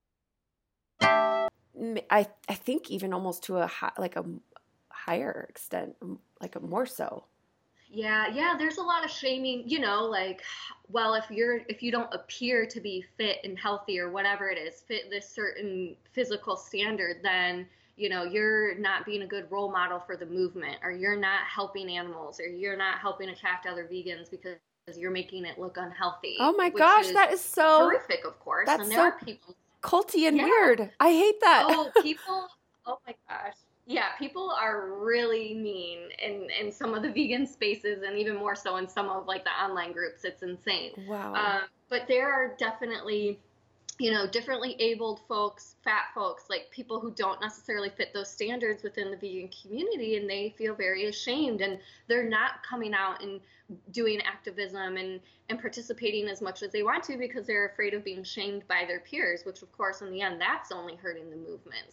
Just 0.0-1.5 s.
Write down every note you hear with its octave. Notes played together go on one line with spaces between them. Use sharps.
G4 E5 A5 C6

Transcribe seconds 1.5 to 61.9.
I I think even almost to a high, like a higher extent like a more so yeah, yeah, there's a lot of shaming, you know, like well, if you're if you don't appear to be fit and healthy or whatever it is, fit this certain physical standard, then you know, you're not being a good role model for the movement or you're not helping animals or you're not helping attract other vegans because you're making it look unhealthy. Oh my gosh, is that is so horrific, of course. That's and there so are people culty and yeah. weird. I hate that. Oh, people Oh my gosh yeah, people are really mean in in some of the vegan spaces, and even more so in some of like the online groups. It's insane. Wow. Um, but there are definitely, you know, differently abled folks, fat folks, like people who don't necessarily fit those standards within the vegan community, and they feel very ashamed, and they're not coming out and doing activism and and participating as much as they want to because they're afraid of being shamed by their peers, which of course in the end that's only hurting the movement.